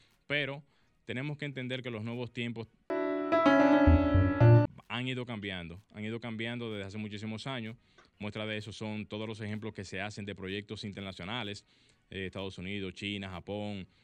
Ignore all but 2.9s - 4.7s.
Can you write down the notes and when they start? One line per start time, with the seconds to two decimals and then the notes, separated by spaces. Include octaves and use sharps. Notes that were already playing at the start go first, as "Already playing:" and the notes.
Already playing: D4 E4 F#4
3.32 E4
3.46 C#4
3.60 D4
3.73 C#4
3.87 E2
4.14 F#2
4.40 A#2 D4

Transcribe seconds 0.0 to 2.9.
pero tenemos que entender que los nuevos tiempos